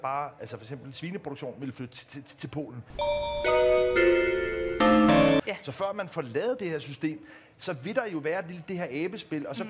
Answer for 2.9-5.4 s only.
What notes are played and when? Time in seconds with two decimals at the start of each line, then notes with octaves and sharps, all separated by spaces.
2.99 D5 A#5
3.44 F#4 B4 D#5 A#5 D#6
3.96 F4 F#4 A4 C5
4.80 A3 D4 D#4 C5 F5
5.08 D#3 F3 C#4 A4 C#5 D5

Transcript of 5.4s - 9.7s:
Ja. Så før man får lavet det her system, så vil der jo være det, det her æbespil, og så mm.